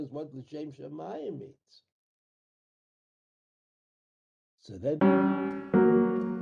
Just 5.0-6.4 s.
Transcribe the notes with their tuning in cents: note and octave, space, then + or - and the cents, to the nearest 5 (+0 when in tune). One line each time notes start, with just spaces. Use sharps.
G3 -40 C#4 +10
F#3 +0 A#3 +0